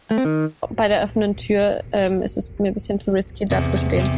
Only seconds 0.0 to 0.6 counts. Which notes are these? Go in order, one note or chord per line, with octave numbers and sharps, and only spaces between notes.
A3
C4
D#3